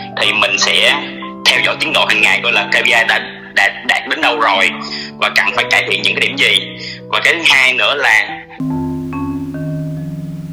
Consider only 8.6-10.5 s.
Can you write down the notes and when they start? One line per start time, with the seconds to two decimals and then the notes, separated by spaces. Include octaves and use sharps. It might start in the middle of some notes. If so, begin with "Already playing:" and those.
Already playing: D#3 C4
8.70 F2
9.12 F2 C#4
9.54 D#3
9.97 F3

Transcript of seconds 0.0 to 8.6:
thì mình sẽ theo dõi tiến độ hàng ngày coi là KPI đã đạt đạt đến đâu rồi và cần phải cải thiện những cái điểm gì. Và cái thứ hai nữa là